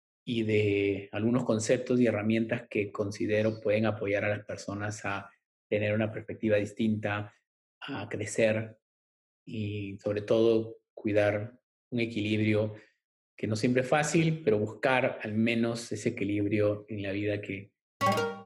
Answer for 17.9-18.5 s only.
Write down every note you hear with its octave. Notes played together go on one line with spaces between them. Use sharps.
C#4
G3
D#4
A#4